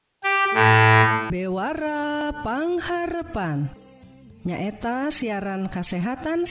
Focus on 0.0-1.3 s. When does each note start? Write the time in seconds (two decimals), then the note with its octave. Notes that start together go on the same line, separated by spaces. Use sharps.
0.23 G4
0.54 A2